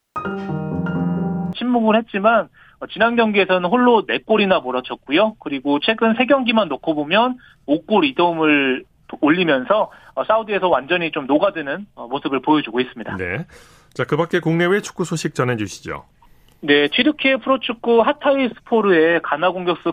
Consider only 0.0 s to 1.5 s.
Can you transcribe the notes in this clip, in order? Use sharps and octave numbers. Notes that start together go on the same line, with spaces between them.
D#6
G3 F6
D#3
F2
F6
F2
G3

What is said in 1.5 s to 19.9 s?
침묵을 했지만 어, 지난 경기에서는 홀로 4골이나 몰아쳤고요. 그리고 최근 3경기만 놓고 보면 5골 2도움을 올리면서 어, 사우디에서 완전히 좀 녹아드는 어, 모습을 보여주고 있습니다. 네. 자, 그 밖에 국내외 축구 소식 전해 주시죠. 네, 튀르키예 프로축구 하타이 스포르의 가나 공격수